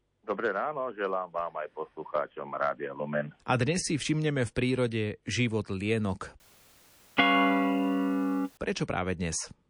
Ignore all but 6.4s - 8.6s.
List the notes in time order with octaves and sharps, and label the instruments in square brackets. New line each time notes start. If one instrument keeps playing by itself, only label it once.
[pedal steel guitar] G3 C#4 B4 F5 C#6